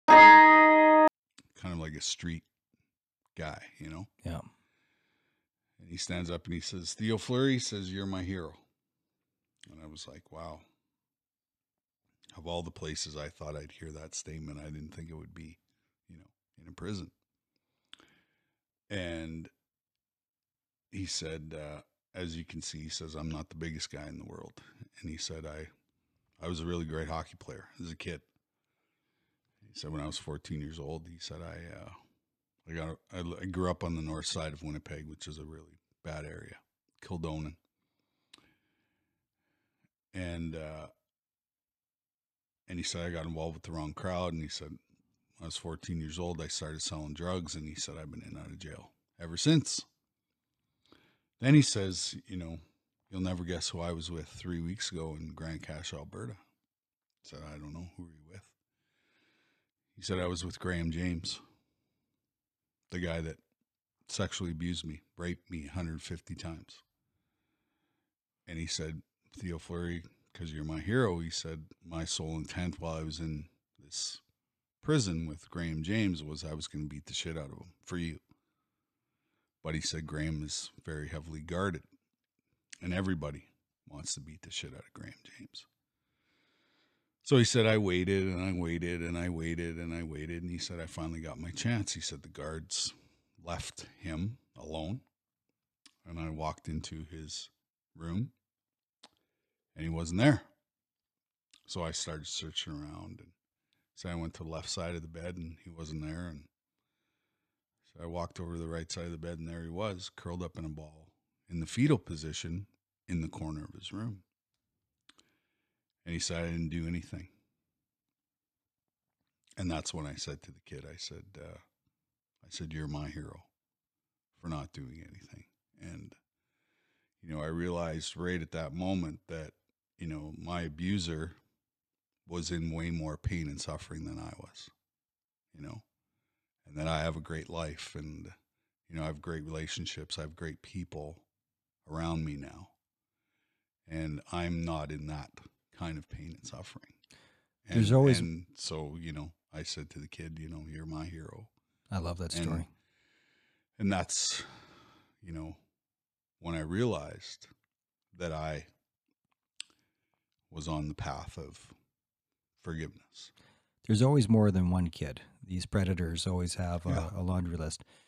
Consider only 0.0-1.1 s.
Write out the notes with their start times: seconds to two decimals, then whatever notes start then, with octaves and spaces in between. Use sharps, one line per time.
0.08 D#4 G#4 D#5